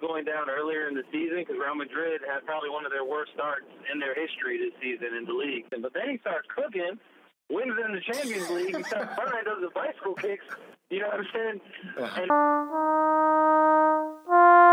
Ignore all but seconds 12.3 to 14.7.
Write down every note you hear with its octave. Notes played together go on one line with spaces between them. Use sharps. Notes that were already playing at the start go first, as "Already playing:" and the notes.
Already playing: D4
D#4
F4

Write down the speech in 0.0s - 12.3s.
going down earlier in the season because Real Madrid had probably one of their worst starts in their history this season in the league. But then he starts cooking, wins in the Champions League, he fine, does the bicycle kicks. You know what I'm saying? And,